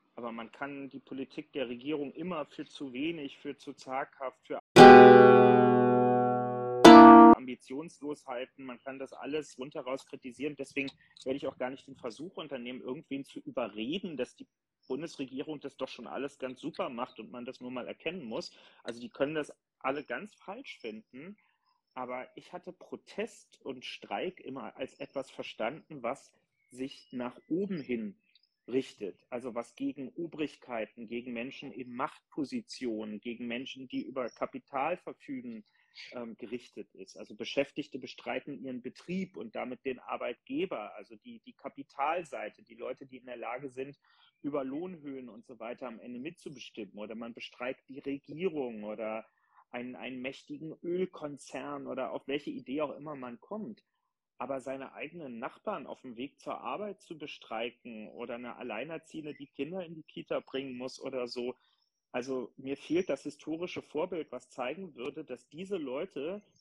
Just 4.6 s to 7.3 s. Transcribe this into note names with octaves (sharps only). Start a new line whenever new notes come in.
B2 G#3 G4
A#3 D4 E4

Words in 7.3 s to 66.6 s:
ambitionslos halten. Man kann das alles rundheraus kritisieren. Deswegen werde ich auch gar nicht den Versuch unternehmen, irgendwen zu überreden, dass die Bundesregierung das doch schon alles ganz super macht und man das nur mal erkennen muss. Also die können das alle ganz falsch finden. Aber ich hatte Protest und Streik immer als etwas verstanden, was sich nach oben hin richtet. Also was gegen Obrigkeiten, gegen Menschen in Machtpositionen, gegen Menschen, die über Kapital verfügen, ähm, gerichtet ist. Also Beschäftigte bestreiten ihren Betrieb und damit den Arbeitgeber, also die, die Kapitalseite, die Leute, die in der Lage sind, über Lohnhöhen und so weiter am Ende mitzubestimmen. Oder man bestreikt die Regierung oder einen, einen mächtigen Ölkonzern oder auf welche Idee auch immer man kommt. Aber seine eigenen Nachbarn auf dem Weg zur Arbeit zu bestreiken oder eine Alleinerziehende, die Kinder in die Kita bringen muss oder so. Also mir fehlt das historische Vorbild, was zeigen würde, dass diese Leute